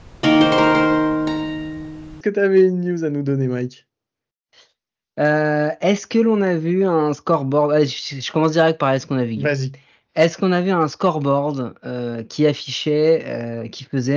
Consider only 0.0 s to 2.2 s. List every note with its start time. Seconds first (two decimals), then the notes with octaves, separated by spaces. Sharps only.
0.23 D#3 A#3 A#4
0.41 C5
0.52 C5
0.58 A#4
0.75 C5
1.27 A#5